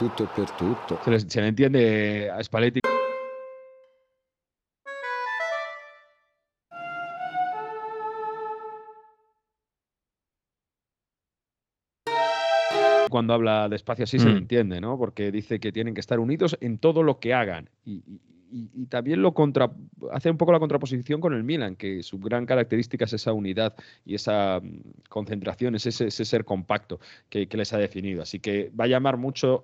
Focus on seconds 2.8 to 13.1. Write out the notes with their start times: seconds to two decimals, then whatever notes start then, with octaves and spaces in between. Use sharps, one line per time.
2.84 C5
4.86 C#5
5.03 B4
5.26 A5
5.40 E5
5.51 D5
6.73 F5
7.18 F#5
7.57 A4
12.07 A#4 E5 G5
12.71 G#3 F4 G#4